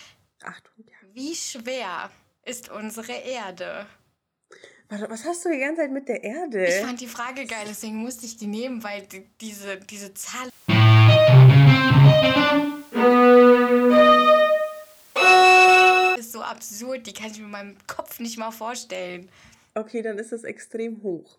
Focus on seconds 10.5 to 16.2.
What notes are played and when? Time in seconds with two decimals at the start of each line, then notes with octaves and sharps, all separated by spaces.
10.70 A2
11.09 D#5
11.28 C2
11.49 C#3
11.67 C4
11.91 C#2
12.05 D#5
12.23 C4
12.36 D4
12.94 B3
13.91 D#5
15.18 F#4 E6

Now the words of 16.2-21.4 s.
ist so absurd, die kann ich mir in meinem Kopf nicht mal vorstellen. Okay, dann ist es extrem hoch.